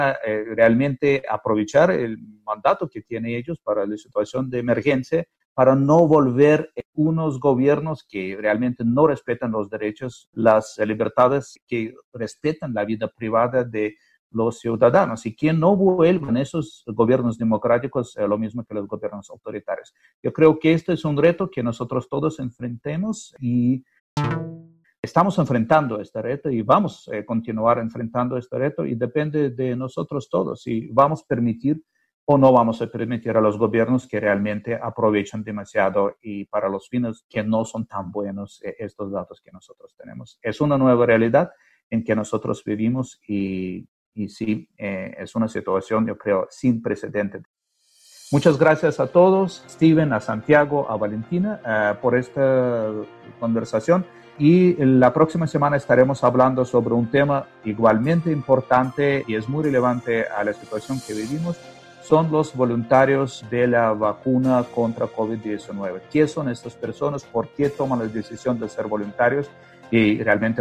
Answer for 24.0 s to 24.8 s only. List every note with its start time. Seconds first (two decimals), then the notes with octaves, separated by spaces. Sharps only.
24.17 D3
24.24 A#2
24.31 E3